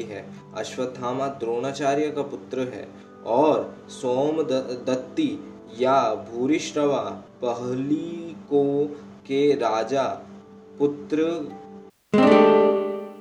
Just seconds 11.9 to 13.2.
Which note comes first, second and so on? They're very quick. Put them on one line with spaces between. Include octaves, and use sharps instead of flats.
G#3 C4 D4 A3 G4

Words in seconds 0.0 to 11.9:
है, अश्वत्थामा द्रोणाचार्य का पुत्र है, और सोम दत्ती या भूरिश्रवा पहली को के राजा पुत्र